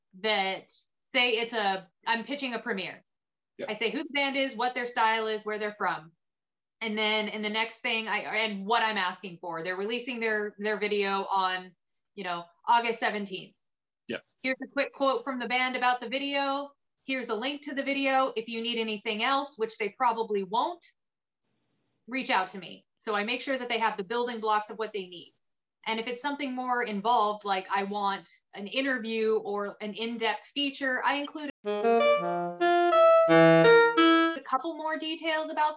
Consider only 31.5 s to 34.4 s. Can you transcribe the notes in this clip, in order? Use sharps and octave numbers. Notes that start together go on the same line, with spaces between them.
G#3
A#3
D5
F3
F4
E5
E3
A#4
E4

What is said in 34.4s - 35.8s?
a couple more details about